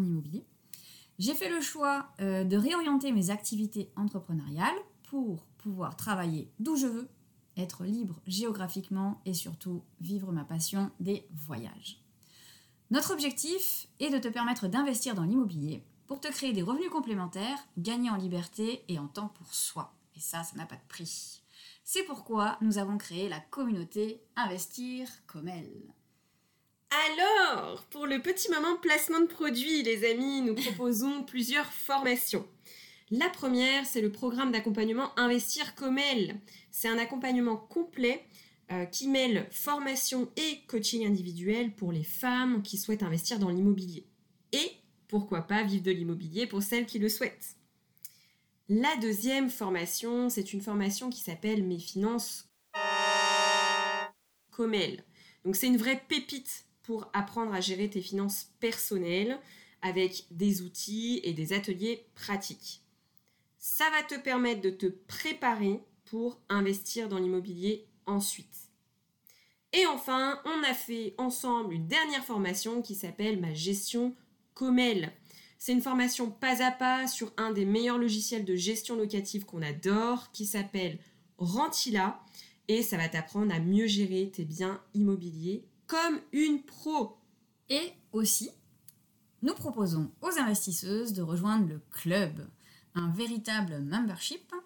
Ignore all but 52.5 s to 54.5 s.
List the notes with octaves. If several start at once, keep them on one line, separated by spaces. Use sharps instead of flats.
G3 G#3 D#5 A5 A#5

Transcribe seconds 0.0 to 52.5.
immobilier. J'ai fait le choix euh, de réorienter mes activités entrepreneuriales pour pouvoir travailler d'où je veux, être libre géographiquement et surtout vivre ma passion des voyages. Notre objectif est de te permettre d'investir dans l'immobilier pour te créer des revenus complémentaires, gagner en liberté et en temps pour soi. Et ça, ça n'a pas de prix. C'est pourquoi nous avons créé la communauté Investir comme elle. Alors, pour le petit moment placement de produits, les amis, nous proposons plusieurs formations. La première, c'est le programme d'accompagnement Investir comme elle. C'est un accompagnement complet euh, qui mêle formation et coaching individuel pour les femmes qui souhaitent investir dans l'immobilier. Et pourquoi pas vivre de l'immobilier pour celles qui le souhaitent. La deuxième formation, c'est une formation qui s'appelle Mes finances